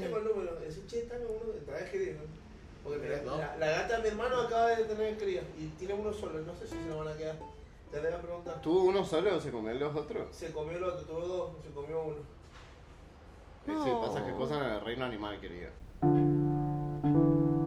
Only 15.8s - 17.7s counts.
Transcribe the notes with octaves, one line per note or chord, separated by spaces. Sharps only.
D3 F3
D3
E3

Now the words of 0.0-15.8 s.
Tengo el número. Decir, che, Tano, uno te va a escribir. ¿no? Porque la, ¿no? la- la gata de mi hermano acaba de tener cría. Y tiene uno solo. No sé si se lo van a quedar. Te le voy a preguntar. ¿Tuvo uno solo o se comió los otros? Se comió el otro, tuvo dos, se comió uno. No. Sí, pasa que cosas en el reino animal, querida.